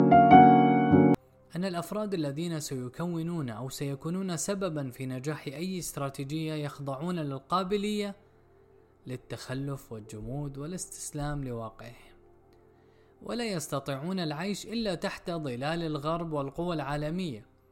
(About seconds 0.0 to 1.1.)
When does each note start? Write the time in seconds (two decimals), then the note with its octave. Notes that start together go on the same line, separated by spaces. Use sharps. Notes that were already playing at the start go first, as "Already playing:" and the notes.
Already playing: D3 F#3 A#3 C#4
0.11 F5
0.31 D3 F#3 A#3 C#4 F#5
0.91 D3 F#3 A#3 C#4